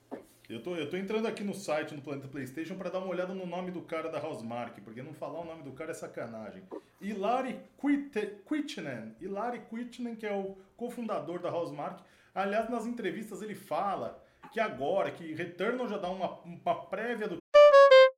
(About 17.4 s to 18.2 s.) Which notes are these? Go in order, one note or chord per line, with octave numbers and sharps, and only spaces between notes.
D5
C#5
C5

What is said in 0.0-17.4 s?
Eu tô, eu tô entrando aqui no site do Planeta PlayStation para dar uma olhada no nome do cara da Housemark, porque não falar o nome do cara é sacanagem. Hilary Quitinen. Hilary Quitinen, que é o cofundador da Housemark. Aliás, nas entrevistas ele fala que agora, que Returnal já dá uma, uma prévia do